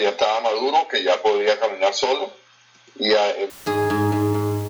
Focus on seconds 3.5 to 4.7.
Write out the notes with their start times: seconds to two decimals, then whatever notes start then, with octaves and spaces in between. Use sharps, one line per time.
3.66 G#2 G#4
3.90 G#2
4.12 G#2
4.34 G#2